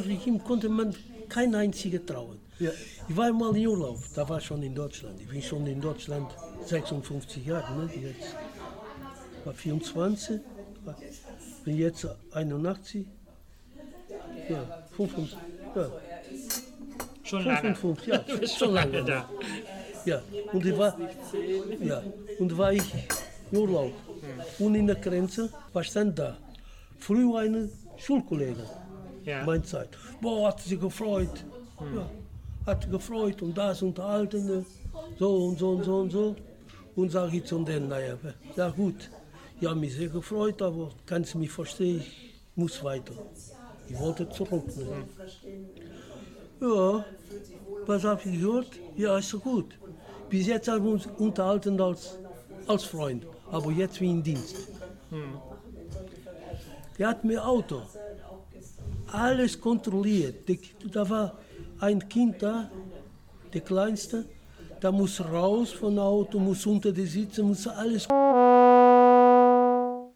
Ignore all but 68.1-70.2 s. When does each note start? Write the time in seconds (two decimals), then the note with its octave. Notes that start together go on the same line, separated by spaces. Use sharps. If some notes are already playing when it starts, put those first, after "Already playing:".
Already playing: C#4
68.33 B3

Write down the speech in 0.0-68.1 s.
Regime konnte man kein einziger trauen. Ja. Ich war mal in Urlaub, da war ich schon in Deutschland. Ich bin schon in Deutschland 56 Jahre, ne, jetzt war 24, war- bin jetzt 81, ja, 55, ja, Schon lange. 55, ja, Du bist schon lange. da. Ja, und ich war, ja, und war ich in Urlaub. Und in der Grenze, was stand da? Früher eine Schulkollege, Ja. meine Zeit. Boah, hat sich gefreut. Ja, hat gefreut und das unterhalten, ne? so und so und so und so. Und sage ich zu denen, naja, ja gut, ich habe mich sehr gefreut, aber kannst du mich verstehen, ich muss weiter. Ich wollte zurück. Ja, was habe ich gehört? Ja, ist so gut. Bis jetzt haben wir uns unterhalten als, als Freund, aber jetzt wie im Dienst. Er hat mir Auto, alles kontrolliert. Da war ein Kind da, der Kleinste, der muss raus vom Auto, muss unter die Sitze, muss alles